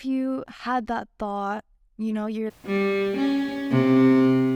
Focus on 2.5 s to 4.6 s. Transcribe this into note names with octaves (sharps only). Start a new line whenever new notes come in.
G3
C#4
C3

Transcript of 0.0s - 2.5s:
you had that thought, you know, you're